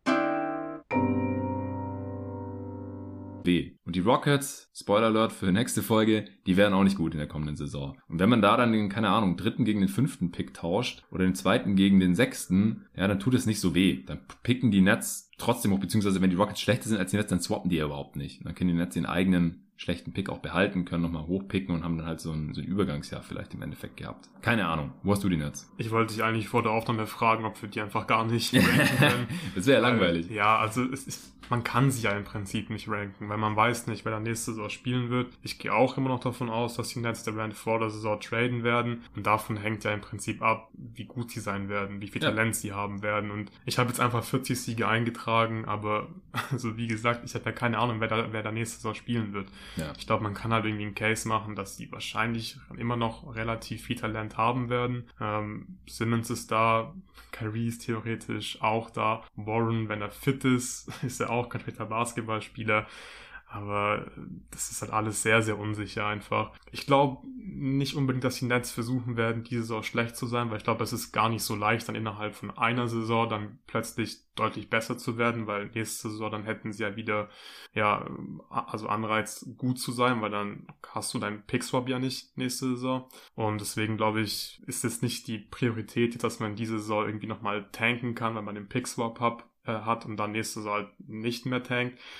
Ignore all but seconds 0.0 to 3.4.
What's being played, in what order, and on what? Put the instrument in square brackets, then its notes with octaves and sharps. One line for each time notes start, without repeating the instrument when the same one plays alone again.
[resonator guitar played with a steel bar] D#3 C4 D4 E4 E5 G5
[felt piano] G2 B2 C4 C5 A#5 D7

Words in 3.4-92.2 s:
weh. Und die Rockets, Spoiler Alert für nächste Folge, die werden auch nicht gut in der kommenden Saison. Und wenn man da dann den, keine Ahnung, dritten gegen den fünften Pick tauscht oder den zweiten gegen den sechsten, ja, dann tut es nicht so weh. Dann picken die Nets trotzdem auch, beziehungsweise wenn die Rockets schlechter sind als die Nets, dann swappen die ja überhaupt nicht. Dann können die Nets den eigenen schlechten Pick auch behalten, können nochmal hochpicken und haben dann halt so ein, so ein Übergangsjahr vielleicht im Endeffekt gehabt. Keine Ahnung. Wo hast du die Nets? Ich wollte dich eigentlich vor der Aufnahme fragen, ob wir die einfach gar nicht das wäre ja langweilig. Ja, also es ist man kann sie ja im Prinzip nicht ranken, weil man weiß nicht, wer der nächste Saison spielen wird. Ich gehe auch immer noch davon aus, dass die Nets der Brand vor der Saison traden werden und davon hängt ja im Prinzip ab, wie gut sie sein werden, wie viel ja. Talent sie haben werden und ich habe jetzt einfach 40 Siege eingetragen, aber also wie gesagt, ich habe ja keine Ahnung, wer da, wer der nächste Saison spielen wird. Ja. Ich glaube, man kann halt irgendwie einen Case machen, dass die wahrscheinlich immer noch relativ viel Talent haben werden. Ähm, Simmons ist da, Kyrie ist theoretisch auch da, Warren, wenn er fit ist, ist er auch kompletter Basketballspieler. Aber das ist halt alles sehr, sehr unsicher einfach. Ich glaube nicht unbedingt, dass die Nets versuchen werden, diese Saison schlecht zu sein, weil ich glaube, es ist gar nicht so leicht, dann innerhalb von einer Saison dann plötzlich deutlich besser zu werden, weil nächste Saison dann hätten sie ja wieder, ja, also Anreiz gut zu sein, weil dann hast du deinen Pick-Swap ja nicht nächste Saison. Und deswegen glaube ich, ist es nicht die Priorität, dass man diese Saison irgendwie nochmal tanken kann, weil man den Pick-Swap hat äh, hat und dann nächstes Jahr halt nicht mehr tankt.